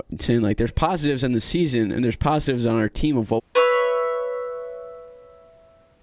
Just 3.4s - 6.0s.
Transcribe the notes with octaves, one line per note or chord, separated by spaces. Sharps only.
B4 C#5 E5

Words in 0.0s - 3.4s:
saying like there's positives in the season and there's positives on our team of what